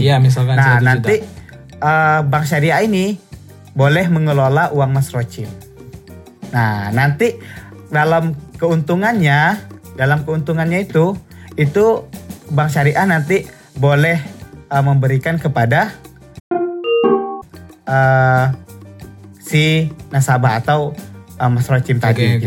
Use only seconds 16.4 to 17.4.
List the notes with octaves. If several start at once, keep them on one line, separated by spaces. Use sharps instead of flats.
F4
A#4 D#6 F7
A#3 D#4 G4 G5 C#6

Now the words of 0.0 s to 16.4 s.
Iya, misalkan nah, 100 juta. nanti eh, bank syariah ini boleh mengelola uang Mas Rochim. Nah, nanti dalam keuntungannya, dalam keuntungannya itu, itu bank syariah nanti boleh eh, memberikan kepada